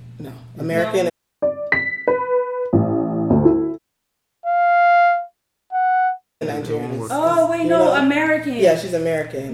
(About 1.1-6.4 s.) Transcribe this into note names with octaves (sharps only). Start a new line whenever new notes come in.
D5
B6
B4
A1
D2
E4
F5
F#5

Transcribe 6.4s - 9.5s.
and Nigerian. is- Oh wait, no, know? American. Yeah, she's American.